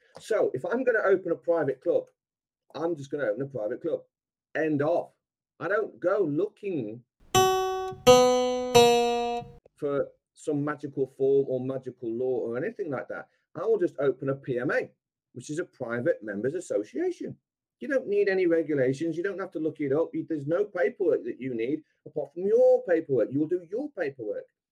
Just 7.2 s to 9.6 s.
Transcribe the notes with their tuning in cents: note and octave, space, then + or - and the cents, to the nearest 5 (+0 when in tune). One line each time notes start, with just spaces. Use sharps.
F#4 +30
B3 +25
A#3 +35